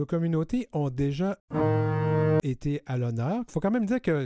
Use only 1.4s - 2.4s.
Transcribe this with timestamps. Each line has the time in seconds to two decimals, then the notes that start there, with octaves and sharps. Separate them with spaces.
1.53 A2 D#3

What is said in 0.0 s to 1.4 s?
nos communautés ont déjà